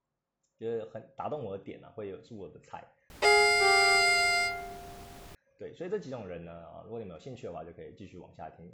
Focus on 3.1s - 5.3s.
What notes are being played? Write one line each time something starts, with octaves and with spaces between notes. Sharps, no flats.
G#4 F5
G4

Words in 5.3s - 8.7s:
对，所以这几种人呢，啊，如果你们有兴趣的话，就可以继续往下听。